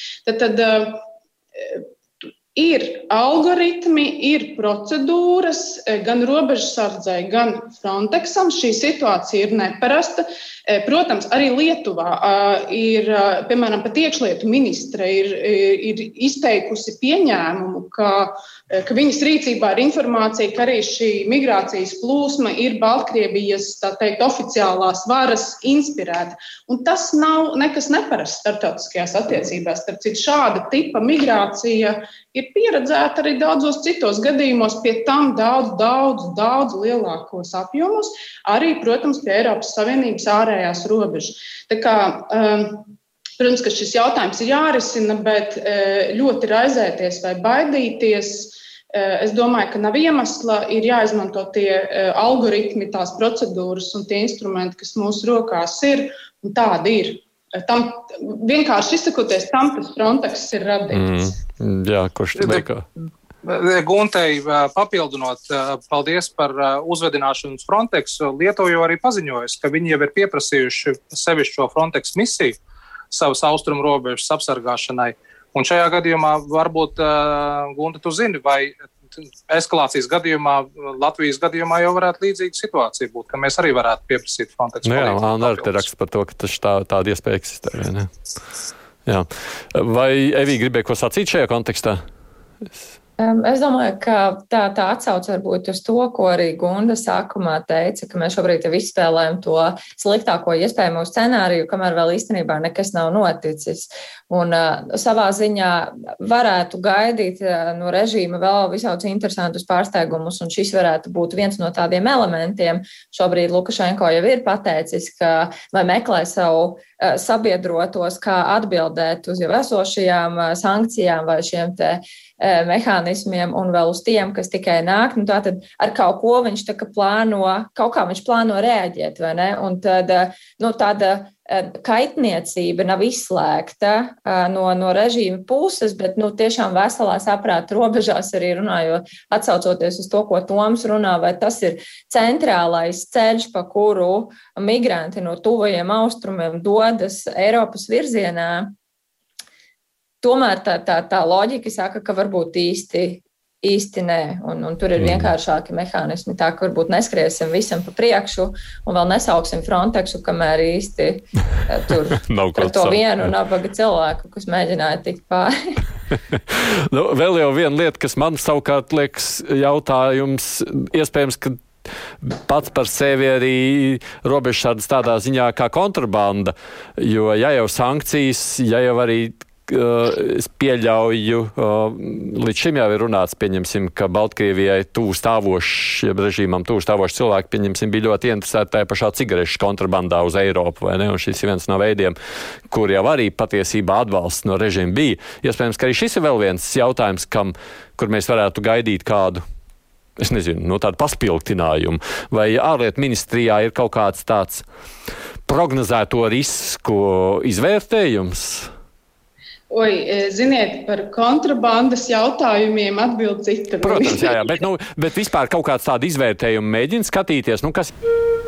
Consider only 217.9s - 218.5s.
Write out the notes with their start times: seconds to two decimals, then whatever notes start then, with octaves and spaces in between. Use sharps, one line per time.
218.02 A#4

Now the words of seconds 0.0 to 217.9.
Tad, tad Ir algoritmi, ir procedūras e, gan robežsardzei, gan Frontexam. Šī situācija ir neparasta. Protams, arī Lietuvā ir, piemēram, pat iekšlietu ministre ir, ir izteikusi pieņēmumu, ka ka viņas rīcībā ir informācija, ka arī šī migrācijas plūsma ir Baltkrievijas teikt, oficiālās varas inspirēta. Un tas nav nekas neparasts starptautiskajās attiecībās. Starp citu, šāda tipa migrācija ir pieredzēta arī daudzos citos gadījumos, pie tam daudz, daudz, daudz lielākos apjomos, arī, protams, pie Eiropas Savienības ārējās robežas. Tā kā, um, Protams, ka šis jautājums ir jārisina, bet e, ļoti raizēties vai baidīties. E, es domāju, ka nav iemesla. Ir jāizmanto tie e, algoritmi, tās procedūras un tie instrumenti, kas mūsu rokās ir. Tādi ir. Tam vienkārši izsakoties tam, kas Frontex ir radījis. Mm, jā, kurš tur bija? Guntei, papildinot, paldies par uzvedināšanu uz Frontex. Lietuva jau arī paziņojusi, ka viņi jau ir pieprasījuši sevišķo Frontex misiju savas austrumu robežas apsargāšanai. Un šajā gadījumā varbūt, Gunte, tu zini, vai eskalācijas gadījumā, Latvijas gadījumā jau varētu līdzīga situācija būt, ka mēs arī varētu pieprasīt Frontex. Nu, jā, man arī raksta par to, ka tas tā, tāda iespēja eksistē. Ne? Jā. Vai Evija gribēja ko sacīt šajā kontekstā? Es... Es domāju, ka tā, tā atsauce varbūt uz to, ko arī Gunda sākumā teica, ka mēs šobrīd izspēlējam to sliktāko iespējamo scenāriju, kamēr vēl īstenībā nekas nav noticis. Un uh, savā ziņā varētu gaidīt uh, no režīma vēl visādus interesantus pārsteigumus, un šis varētu būt viens no tādiem elementiem. Šobrīd Lukašenko jau ir pateicis, ka vai meklē savu uh, sabiedrotos, kā atbildēt uz jau esošajām uh, sankcijām vai šiem te E, mehānismiem un vēl uz tiem, kas tikai nāk. Nu, tātad ar kaut ko viņš plāno, kaut kā viņš plāno reaģēt, vai ne? Un tad e, nu, tāda e, kaitniecība nav izslēgta no, no režīma puses, bet nu, tiešām veselā saprāta robežās arī runājot, atsaucoties uz to, ko Toms runā, vai tas ir centrālais ceļš, pa kuru migranti no tuvajiem austrumiem dodas Eiropas virzienā tomēr tā, tā, tā loģika saka, ka varbūt īsti īsti nē. Un, un tur ir mm. vienkāršāki mehānismi. Tā ka varbūt neskriesim visam pa priekšu un vēl nesauksim Frontexu, kamēr īsti eh, tur nav kaut to vienu nabaga cilvēku, kas mēģināja tikt pāri. nu, vēl jau viena lieta, kas man savukārt liekas jautājums, iespējams, ka pats par sevi arī robežsardas tādā ziņā kā kontrabanda. Jo, ja jau sankcijas, ja jau arī es pieļauju, līdz šim jau ir runāts, pieņemsim, ka Baltkrievijai tūs stāvošs, režīmam tūs stāvošs cilvēki, pieņemsim, bija ļoti interesēti tajā pašā cigarešu kontrabandā uz Eiropu, vai ne? Un šis ir viens no veidiem, kur jau arī patiesībā atbalsts no režīma bija. Iespējams, ka arī šis ir vēl viens jautājums, kam, kur mēs varētu gaidīt kādu es nezinu, no tādu paspildinājumu, vai ārlietu ministrijā ir kaut kāds tāds prognozēto risku izvērtējums? Oi, e, ziniet, par kontrabandas jautājumiem atbild cita. Protams, jā, jā bet, nu, bet vispār kaut kāds tādu izvērtējumu mēģina skatīties, nu, kas